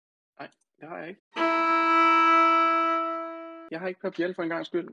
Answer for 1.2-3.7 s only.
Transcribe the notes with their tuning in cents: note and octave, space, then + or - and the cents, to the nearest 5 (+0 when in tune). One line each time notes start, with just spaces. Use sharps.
E4 +0 A#5 +10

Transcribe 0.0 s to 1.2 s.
Nej, det har jeg ikke.